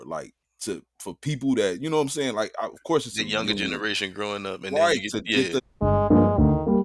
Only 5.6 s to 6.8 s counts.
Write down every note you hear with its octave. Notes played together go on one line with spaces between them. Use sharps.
G1 G#3
G2 F3 G#3 A#3
D2 D#3
G3 A#3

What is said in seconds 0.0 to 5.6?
Like to for people that you know what I'm saying. Like I, of course it's The a younger reunion, generation growing up, and right? then you to get, get yeah.